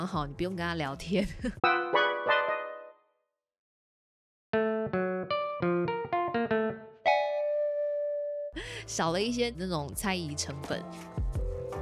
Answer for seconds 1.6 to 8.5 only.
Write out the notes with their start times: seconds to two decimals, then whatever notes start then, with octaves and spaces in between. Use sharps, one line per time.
1.64 F4 B4 F#5 G5 D#6 E6
1.93 G#4 B4 D5 B5 C#6
2.26 B4 D5 D#5 A5 C6 D#6
2.48 D#5
4.53 A3
4.93 F#3
5.31 D5
5.62 F3
5.88 A#4
6.13 F4
6.34 A#3
6.51 A3
7.06 D5 E5 F#5 G#5